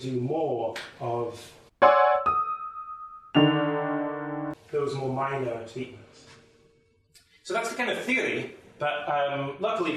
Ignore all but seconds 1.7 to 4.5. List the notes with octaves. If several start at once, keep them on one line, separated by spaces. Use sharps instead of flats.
C#5 D5 F#5 G#5 C6 E6
D#6
D3 D#3 D4 F7